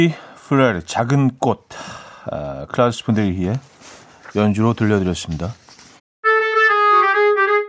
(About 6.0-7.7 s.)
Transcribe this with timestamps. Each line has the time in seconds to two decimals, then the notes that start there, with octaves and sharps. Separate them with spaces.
6.25 A4
6.40 A4
6.54 A4
6.69 G#4
6.91 F#4
7.02 G4
7.14 G#4
7.36 G4
7.47 G#4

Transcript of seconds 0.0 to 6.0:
fleur 작은 꽃 아, 클라우스 분덜리히의 연주로 들려드렸습니다.